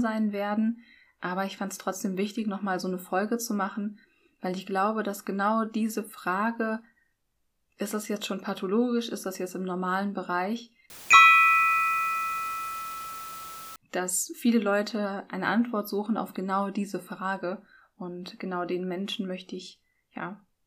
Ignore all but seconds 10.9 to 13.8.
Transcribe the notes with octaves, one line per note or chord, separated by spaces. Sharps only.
C#6 E6 B6 D7 D#7